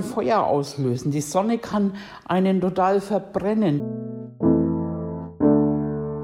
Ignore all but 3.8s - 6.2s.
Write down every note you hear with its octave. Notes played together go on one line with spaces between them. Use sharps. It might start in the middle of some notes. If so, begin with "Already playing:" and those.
Already playing: B2 A3
F2 E3 A3
D2 D3 A3 D4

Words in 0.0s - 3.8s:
Feuer auslösen. Die Sonne kann einen total verbrennen.